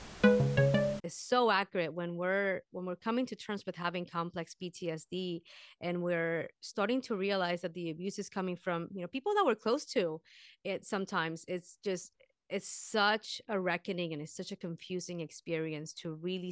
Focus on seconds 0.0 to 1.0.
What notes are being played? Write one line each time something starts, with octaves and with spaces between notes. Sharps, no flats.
G#3 B4
C#3
C#3 C#5
G#3 D5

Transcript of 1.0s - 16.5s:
it's so accurate. When we're when we're coming to terms with having complex ptsd and we're starting to realize that the abuse is coming from you know people that we're close to it sometimes it's just it's such a reckoning and it's such a confusing experience to really